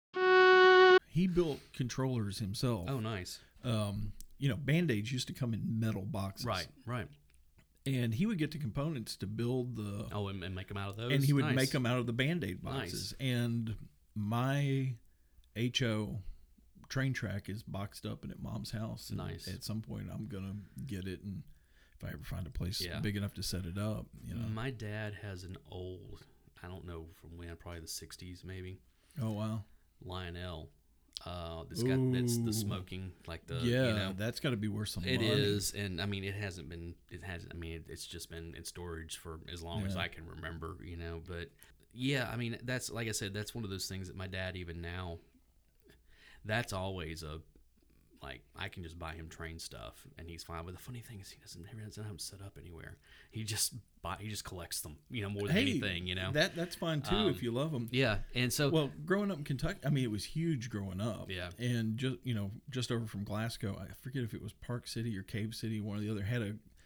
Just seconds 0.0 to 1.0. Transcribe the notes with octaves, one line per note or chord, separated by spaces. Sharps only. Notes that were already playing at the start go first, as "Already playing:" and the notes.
F#4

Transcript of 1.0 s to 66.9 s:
He built controllers himself. oh nice, Um, you know, band aids used to come in metal boxes, right, right. And he would get the components to build the, Oh, and, and make them out of those. and he would Nice. make them out of the band aid boxes. nice. And my HO train track is boxed up and at mom's house. And Nice. At some point, I'm gonna get it, and if I ever find a place Yeah. big enough to set it up, you know. My dad has an old, I don't know from when, probably the '60s maybe, Oh wow. Lionel. Uh, that's got that's the smoking, like the yeah, you know, that's got to be worth some It money. is, and I mean, it hasn't been. It hasn't. I mean, it's just been in storage for as long as I can remember. You know, but yeah, I mean, that's like I said, that's one of those things that my dad even now. That's always a like I can just buy him train stuff and he's fine. But the funny thing is he doesn't he doesn't have them set up anywhere. He just buy he just collects them. You know, more than Hey, anything. You know. that that's fine too Um, if you love them. yeah, and so Well, growing up in Kentucky, I mean, it was huge growing up. Yeah. And just you know, just over from Glasgow, I forget if it was Park City or Cave City, one or the other, had a